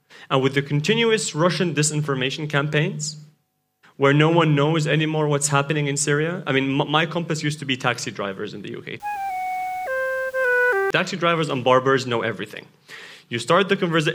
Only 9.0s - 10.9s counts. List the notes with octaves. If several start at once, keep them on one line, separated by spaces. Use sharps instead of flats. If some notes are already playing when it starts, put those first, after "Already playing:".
G#5
G5
F#5
C5
C5
B4
G4